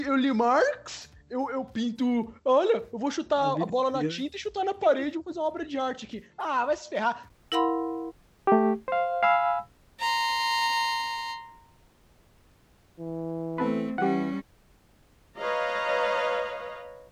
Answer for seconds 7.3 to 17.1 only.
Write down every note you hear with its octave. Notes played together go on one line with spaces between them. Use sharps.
E4 A#4 F5 F#5 B5 C6
A3 G4
C5 F5
F5 G#5 B5 E6
A#5 C6
E3
A3 B3 C4 A4 B4
E3 G3 C#4 G4 F#5
B4 C#5 D#5 F5 A#5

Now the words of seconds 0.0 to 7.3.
eu li Marx, eu, eu pinto. Olha, eu vou chutar a bola na tinta e chutar na parede e vou fazer uma obra de arte aqui. Ah, vai se ferrar.